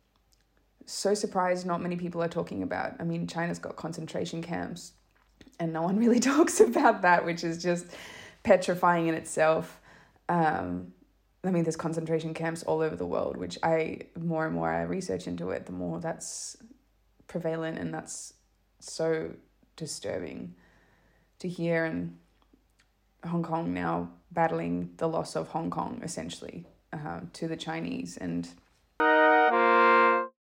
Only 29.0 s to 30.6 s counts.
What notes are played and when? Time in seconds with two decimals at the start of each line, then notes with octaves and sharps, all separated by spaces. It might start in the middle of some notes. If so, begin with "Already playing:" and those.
Already playing: D#4 A#4 D#5 F#5
29.49 A#3 F4 C5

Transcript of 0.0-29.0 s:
so surprised not many people are talking about. I mean, China's got concentration camps, and no one really talks about that, which is just petrifying in itself. Um, I mean, there's concentration camps all over the world, which I, more and more I research into it, the more that's prevalent and that's so disturbing to hear. And Hong Kong now battling the loss of Hong Kong essentially uh, to the Chinese and